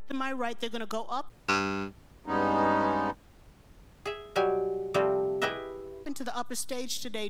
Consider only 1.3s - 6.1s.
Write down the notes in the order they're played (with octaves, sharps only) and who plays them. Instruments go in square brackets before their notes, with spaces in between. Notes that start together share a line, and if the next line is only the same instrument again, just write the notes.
[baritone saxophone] G2
[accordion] G2 G3 G#3 B3 C#4 D#4
[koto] G#4 E5
B2 F#3 G3 G4 G#5
C3 F3 G3 A3 C4
E4 G4 G#4 B4 D#5 E5